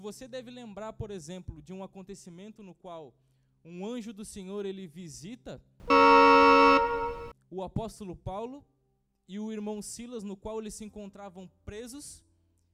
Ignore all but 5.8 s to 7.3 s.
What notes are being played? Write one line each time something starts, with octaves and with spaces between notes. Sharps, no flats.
C#4 A#4 E6